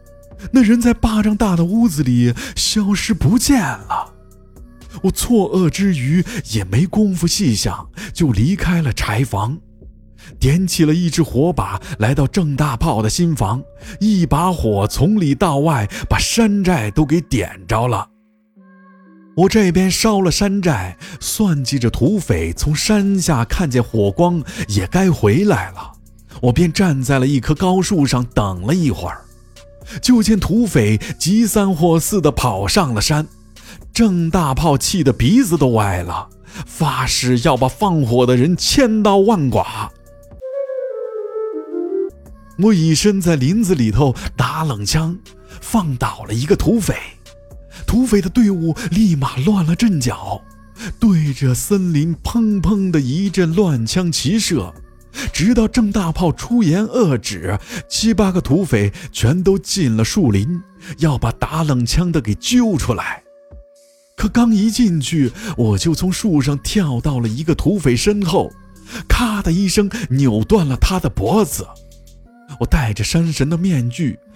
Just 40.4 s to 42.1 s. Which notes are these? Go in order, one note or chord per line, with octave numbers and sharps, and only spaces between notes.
C5
C#5
C5
B4
A4
A4
G#4
A4
D#4
F4
G4